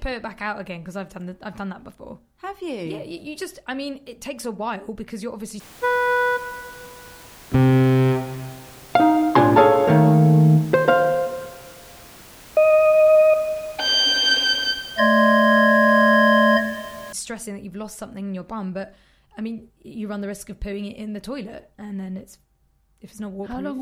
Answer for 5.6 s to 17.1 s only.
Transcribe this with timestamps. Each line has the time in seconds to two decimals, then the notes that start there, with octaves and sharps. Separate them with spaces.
5.83 B4
7.54 C3
8.95 D#4 F5
9.35 B1 A2 D4 F4 G#5 C6
9.56 G#4 A4 C#5 F5 A5
9.87 D#3 A3 A#3
10.74 C5
10.88 C5 F5
12.57 D#5
13.81 G6
14.98 A3 D5 D#5 C6 G#6